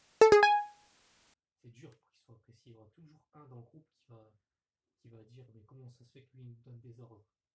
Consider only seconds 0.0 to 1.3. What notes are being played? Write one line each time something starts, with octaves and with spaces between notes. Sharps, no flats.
A4
G#4
G#5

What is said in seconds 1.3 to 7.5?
c'est dur pour qu'il soit apprécié. Il y aura toujours un dans le groupe qui va va dire mais comment ça se fait que lui nous donne des ordres?